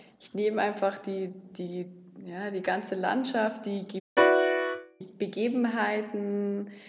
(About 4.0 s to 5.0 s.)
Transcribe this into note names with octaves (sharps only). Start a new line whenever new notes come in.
E4 F#4 B4 D5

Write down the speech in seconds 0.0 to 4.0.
ich nehme einfach die, die, ja, die ganze Landschaft, die